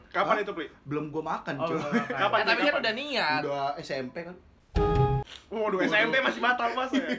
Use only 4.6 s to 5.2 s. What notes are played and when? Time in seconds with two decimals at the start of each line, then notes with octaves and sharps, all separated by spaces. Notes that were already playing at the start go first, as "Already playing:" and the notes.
4.76 D#3 G#4
4.95 C3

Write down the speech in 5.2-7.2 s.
Waduh, SMP masih batal pas ya.